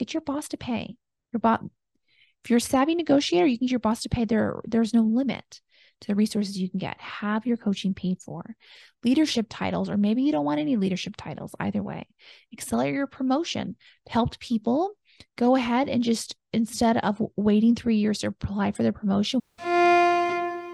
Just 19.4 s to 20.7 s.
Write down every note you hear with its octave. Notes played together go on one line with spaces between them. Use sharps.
F4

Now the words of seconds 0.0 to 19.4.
Get your boss to pay. Your boss, if you're a savvy negotiator, you can get your boss to pay. There, there's no limit to the resources you can get. Have your coaching paid for. Leadership titles, or maybe you don't want any leadership titles, either way. Accelerate your promotion. Helped people go ahead and just instead of waiting three years to apply for their promotion,